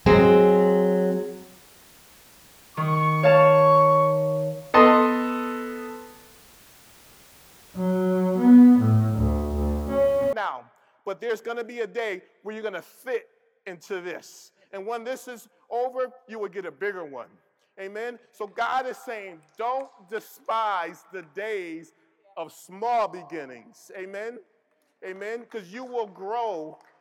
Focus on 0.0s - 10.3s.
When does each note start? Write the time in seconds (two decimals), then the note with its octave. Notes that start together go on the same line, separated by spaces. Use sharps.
0.06 F#3 G#3 C4
2.77 D#3 C#6
3.23 C#5 F5 A5
4.74 B3 A4 D#5 A5 C6
7.76 F#3
8.38 B3
8.79 A2
9.14 D2
9.54 D2
9.90 C#4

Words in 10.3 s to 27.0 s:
now, but there's going to be a day where you're going to fit into this. And when this is over, you will get a bigger one. Amen. So God is saying, don't despise the days of small beginnings. Amen. Amen. Because you will grow